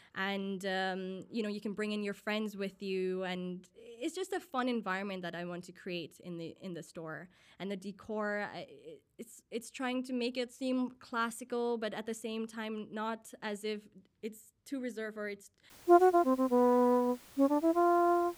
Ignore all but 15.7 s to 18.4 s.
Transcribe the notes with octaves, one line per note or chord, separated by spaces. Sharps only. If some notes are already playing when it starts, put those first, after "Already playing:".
F4
F#4
F4
C4
C4
B3
C#4
D4
E4
F4